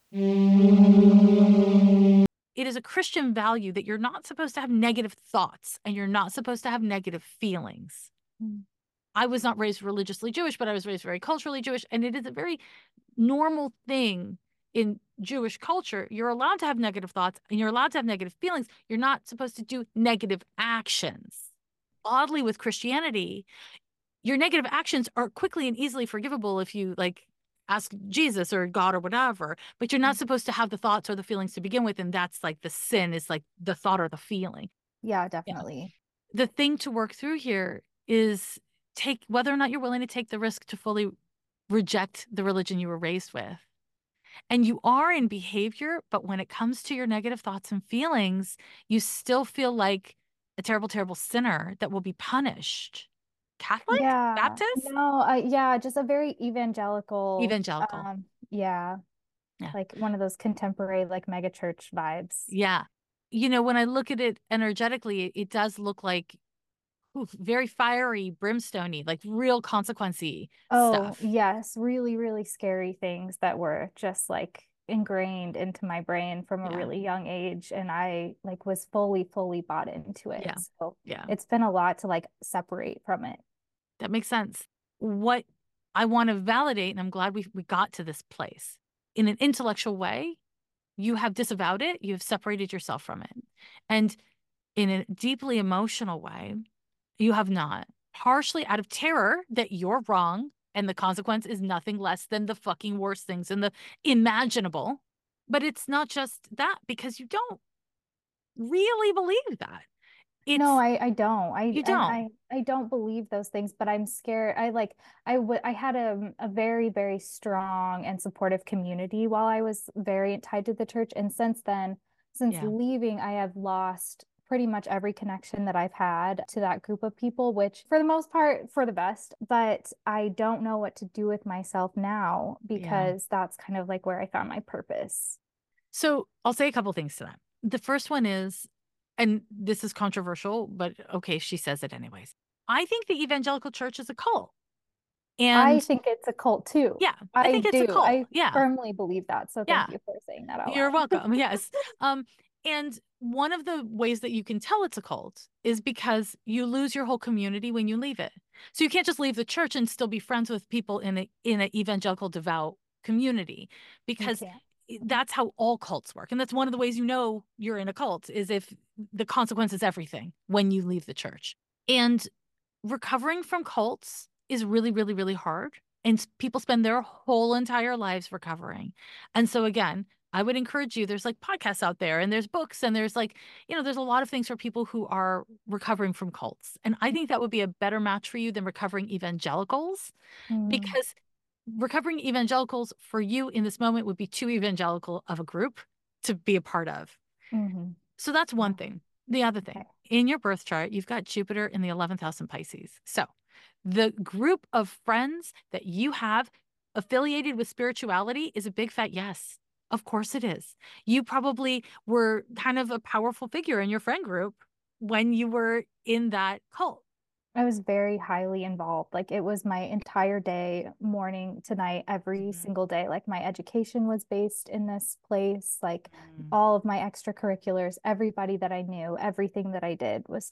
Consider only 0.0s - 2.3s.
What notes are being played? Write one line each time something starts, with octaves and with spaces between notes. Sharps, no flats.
G3
G#3
G#3
G#3
G3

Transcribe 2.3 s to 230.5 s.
it is a Christian value that you're not supposed to have negative thoughts and you're not supposed to have negative feelings. Mm. I was not raised religiously Jewish, but I was raised very culturally Jewish. And it is a very normal thing in Jewish culture. You're allowed to have negative thoughts and you're allowed to have negative feelings. You're not supposed to do negative actions. Oddly, with Christianity, your negative actions are quickly and easily forgivable if you like ask Jesus or God or whatever, but you're not mm-hmm. supposed to have the thoughts or the feelings to begin with. And that's like the sin is like the thought or the feeling. Yeah, definitely. The thing to work through here is take whether or not you're willing to take the risk to fully reject the religion you were raised with. And you are in behavior, but when it comes to your negative thoughts and feelings, you still feel like a terrible, terrible sinner that will be punished. Catholic? Yeah. Baptist? No, uh, yeah, just a very evangelical, Evangelical. um, yeah, Yeah. like one of those contemporary like mega church vibes. Yeah. You know, when I look at it energetically, it, it does look like ooh, very fiery, brimstoney, like real consequency Oh, stuff. yes, really, really scary things that were just like ingrained into my brain from a Yeah. really young age, and I like was fully, fully bought into it. Yeah. So Yeah. it's been a lot to like separate from it. That makes sense. What I want to validate, and I'm glad we we got to this place in an intellectual way, you have disavowed it, you have separated yourself from it. And in a deeply emotional way, you have not. Partially out of terror that you're wrong and the consequence is nothing less than the fucking worst things in the imaginable. But it's not just that because you don't really believe that. It's, no, I I don't. I you don't. I I don't believe those things, but I'm scared. I like I would I had a a very very strong and supportive community while I was very tied to the church, and since then, since Yeah. leaving, I have lost pretty much every connection that I've had to that group of people, which for the most part for the best, but I don't know what to do with myself now Yeah. because that's kind of like where I found my purpose. So I'll say a couple things to that. The first one is, and this is controversial, but okay, she says it anyways. I think the evangelical church is a cult. And I think it's a cult too. yeah, I I think it's a cult. I Yeah. firmly believe that. So Yeah. thank you for saying that out You're welcome. Yes. Um, and one of the ways that you can tell it's a cult is because you lose your whole community when you leave it. So you can't just leave the church and still be friends with people in a in an evangelical devout community because that's how all cults work. And that's one of the ways you know you're in a cult is if the consequence is everything when you leave the church. And recovering from cults is really, really, really hard. And people spend their whole entire lives recovering. And so, again, I would encourage you, there's like podcasts out there and there's books and there's like, you know, there's a lot of things for people who are recovering from cults. And I think that would be a better match for you than recovering evangelicals Mm, because recovering evangelicals for you in this moment would be too evangelical of a group to be a part of. mhm. So that's one thing. The other thing, in your birth chart, you've got Jupiter in the 11th house in Pisces. So the group of friends that you have affiliated with spirituality is a big fat yes. Of course it is. You probably were kind of a powerful figure in your friend group when you were in that cult. I was very highly involved. Like it was my entire day, morning to night, every Mhm. single day. Like my education was based in this place. Like Mm, all of my extracurriculars, everybody that I knew, everything that I did was